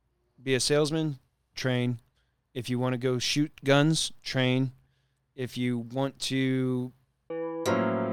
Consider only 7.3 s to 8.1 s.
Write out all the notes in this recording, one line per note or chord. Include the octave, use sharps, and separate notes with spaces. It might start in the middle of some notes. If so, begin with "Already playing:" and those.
Already playing: E3
A2 F3 F#3 A#3 C#4 E4